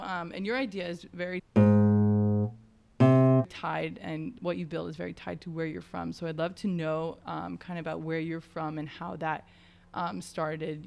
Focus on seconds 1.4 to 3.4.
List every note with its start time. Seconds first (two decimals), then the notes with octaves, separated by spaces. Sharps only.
1.56 G#2
3.00 C3